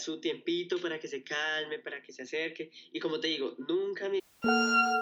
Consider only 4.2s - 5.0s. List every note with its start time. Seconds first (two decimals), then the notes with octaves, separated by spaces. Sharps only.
4.44 A#3 A4 F#5 F6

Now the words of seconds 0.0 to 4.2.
su tiempito para que se calme, para que se acerque. Y como te digo, nunca,